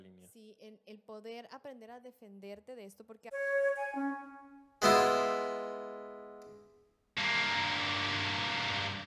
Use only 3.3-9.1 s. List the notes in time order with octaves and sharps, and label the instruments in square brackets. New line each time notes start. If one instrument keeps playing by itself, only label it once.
[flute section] C#5
G#5
C#4
[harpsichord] G#3 B3 E4 F4
[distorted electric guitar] G2 A#3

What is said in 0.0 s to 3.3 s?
línea. Sí, en el poder aprender a defenderte de esto, porque